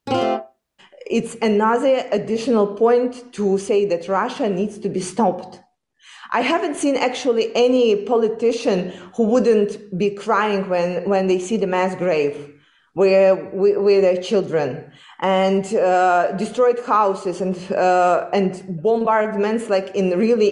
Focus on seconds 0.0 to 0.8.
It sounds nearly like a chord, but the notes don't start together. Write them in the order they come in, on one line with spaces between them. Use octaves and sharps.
C#4 C4 F4 G4 A3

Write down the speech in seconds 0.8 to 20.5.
it's another additional point to say that russia needs to be stopped. I haven't seen actually any politician who wouldn't be crying when, when they see the mass grave where with their children and uh, destroyed houses and uh, and bombardments like in really